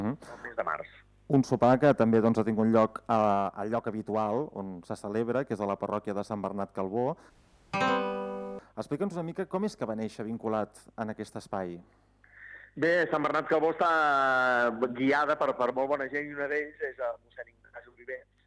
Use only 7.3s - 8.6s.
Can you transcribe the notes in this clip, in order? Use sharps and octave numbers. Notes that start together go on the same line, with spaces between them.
G3
C4
B3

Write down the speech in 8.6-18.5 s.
Explica'ns una mica com és que va néixer vinculat en aquest espai. Bé, Sant Bernat Calbó està guiada per, per molt bona gent i una d'ells és el mossèn Ignasi Oliver.